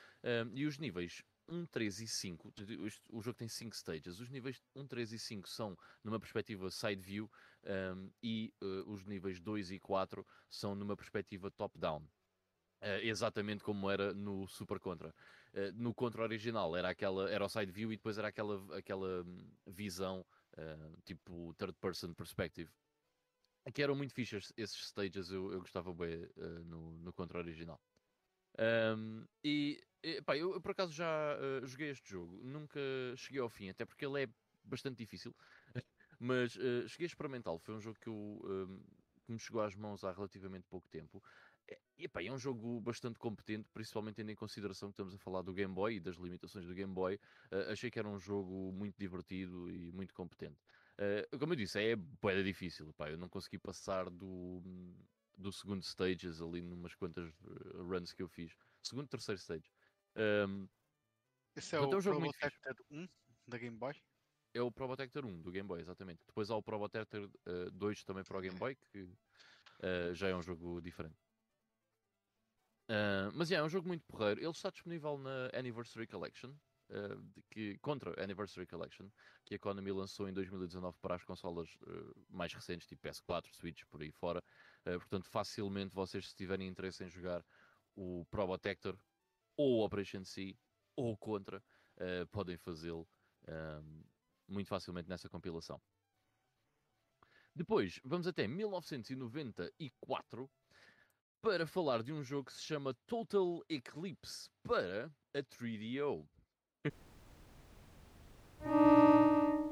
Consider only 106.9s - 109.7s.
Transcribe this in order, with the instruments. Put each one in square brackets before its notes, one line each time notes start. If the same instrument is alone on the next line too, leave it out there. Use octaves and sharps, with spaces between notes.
[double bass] D4 D#4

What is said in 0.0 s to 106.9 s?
ehm, e os níveis 1, 3 e 5, isto- o jogo tem 5 stages, os níveis 1, 3 e 5 são numa perspectiva side view um, e uh, os níveis 2 e 4 são numa perspectiva top-down. Uh, exatamente como era no Super Contra. Uh, no Contra original era, aquela, era o side view e depois era aquela, aquela hum, visão uh, tipo third person perspective. Que eram muito fixas esses stages, eu, eu gostava bem no, no Contra original. Um, e, pá, eu, por acaso já joguei este jogo, nunca cheguei ao fim, até porque ele é bastante difícil, mas cheguei a experimentá-lo. Foi um jogo que, eu, um, que me chegou às mãos há relativamente pouco tempo. E, e, pá, é um jogo bastante competente, principalmente tendo em consideração que estamos a falar do Game Boy e das limitações do Game Boy. Uh, achei que era um jogo muito divertido e muito competente. Uh, como eu disse, é boeda difícil. Eu não consegui passar do, do segundo stages ali numas quantas uh, runs que eu fiz. Segundo, terceiro stage. Um, Esse é Portanto, é o um jogo muito Probotector 1 da Game Boy. é o Probotector 1 do Game Boy, exatamente. Depois há o Probotector uh, 2 também para o Game Boy, que já é um jogo diferente. Uh, mas é, é um jogo muito porreiro. Ele está disponível na Anniversary Collection, uh, de que, contra Anniversary Collection, que a Konami lançou em 2019 para as consolas uh, mais recentes, tipo PS4, Switch, por aí fora. Portanto, facilmente vocês, se tiverem interesse em jogar o Probotector ou Operation C ou Contra, podem fazê-lo muito facilmente nessa compilação. Depois, vamos até 1994 para falar de um jogo que se chama Total Eclipse para a 3DO.